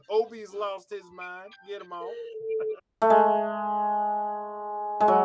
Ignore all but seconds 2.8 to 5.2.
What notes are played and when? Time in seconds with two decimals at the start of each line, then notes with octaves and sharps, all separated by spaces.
3.02 A3
3.10 G#3
5.00 G#3
5.08 F#3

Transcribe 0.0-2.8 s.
Obi's lost his mind. Get him off.